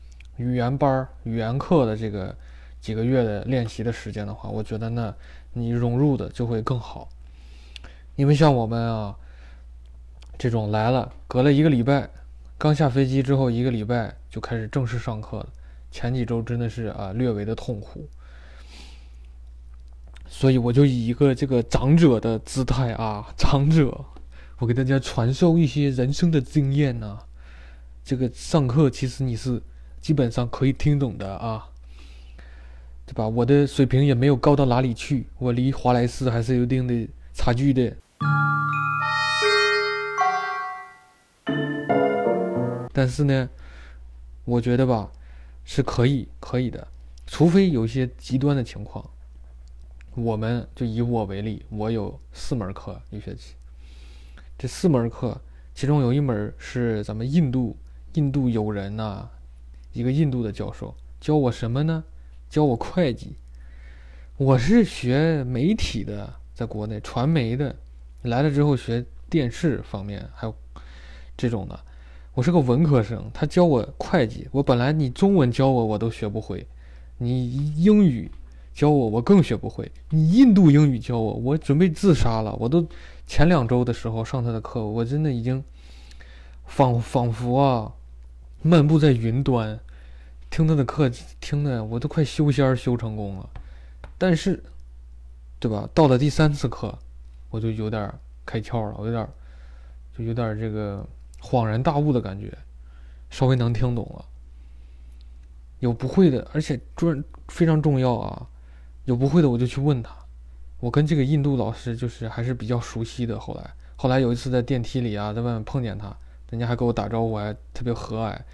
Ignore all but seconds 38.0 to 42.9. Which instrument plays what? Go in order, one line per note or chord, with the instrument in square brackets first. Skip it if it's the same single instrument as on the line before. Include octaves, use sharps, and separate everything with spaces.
[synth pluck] A2 D3 G#5 [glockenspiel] D6 F6
[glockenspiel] E6 F6 D#7
[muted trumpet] D#5 [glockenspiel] A5
[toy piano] G#4 [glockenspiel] F6 G6 C7
[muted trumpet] G4 [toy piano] F#5 C#6
[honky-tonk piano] D3 E4 A6 F#7
G#3 C#4 B4 E5 F5
F#3 A3 A#3 F4 A#4 D5
B2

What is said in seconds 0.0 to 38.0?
语言班、语言课的这个几个月的练习的时间的话，我觉得那你融入的就会更好。因为像我们啊这种来了，隔了一个礼拜，刚下飞机之后一个礼拜就开始正式上课了。前几周真的是啊，略微的痛苦，所以我就以一个这个长者的姿态啊，长者，我给大家传授一些人生的经验呢。这个上课其实你是基本上可以听懂的啊，对吧？我的水平也没有高到哪里去，我离华莱士还是有一定的差距的。